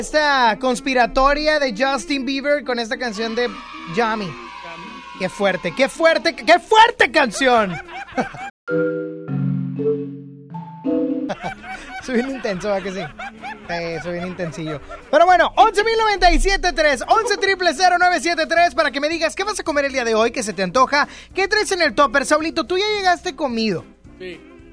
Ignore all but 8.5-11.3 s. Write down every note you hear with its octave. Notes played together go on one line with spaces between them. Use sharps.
E3 D#4 G4 B4 F6
C#3 F#3 C4
C#4 A4
E3 A5
C4 C#4 D#4 B4 C5 E5
D4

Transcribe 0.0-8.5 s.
Esta conspiratoria de Justin Bieber con esta canción de Yummy. Qué fuerte, qué fuerte, qué fuerte canción.